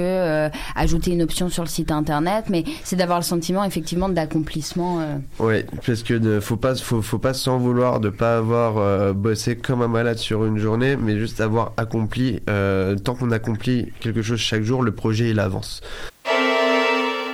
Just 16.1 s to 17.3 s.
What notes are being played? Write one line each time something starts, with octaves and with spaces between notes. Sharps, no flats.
C4 A4 A#4 D5 E5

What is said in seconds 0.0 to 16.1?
euh, ajouter une option sur le site internet, mais c'est d'avoir le sentiment effectivement d'accomplissement. Euh. Oui, parce que ne faut pas faut, faut pas s'en vouloir de pas avoir euh, bossé comme un malade sur une journée, mais juste avoir accompli. tant qu'on accomplit quelque chose chaque jour, le projet il avance.